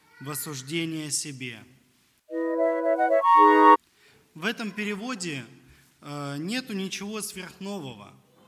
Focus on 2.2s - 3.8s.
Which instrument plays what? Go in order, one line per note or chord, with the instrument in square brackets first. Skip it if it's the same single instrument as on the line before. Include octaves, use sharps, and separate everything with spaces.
[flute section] E4 B4 D#5
C#5 E5
C#5 E5
D#5 F#5
C#5 E5
A#5 C#6
D#4 G#4 B4